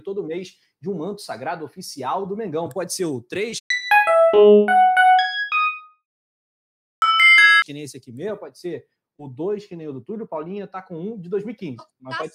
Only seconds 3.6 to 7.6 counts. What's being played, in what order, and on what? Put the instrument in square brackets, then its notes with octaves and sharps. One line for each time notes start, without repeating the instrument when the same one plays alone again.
[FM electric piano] B6
G#5
E5
G#3
F#5
F#5
G#6
D#6
[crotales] E6
C7
G#6